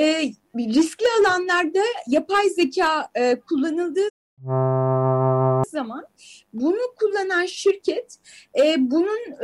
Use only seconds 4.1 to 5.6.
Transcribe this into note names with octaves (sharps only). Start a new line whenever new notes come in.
C3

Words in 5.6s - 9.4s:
zaman bunu kullanan şirket e, bunun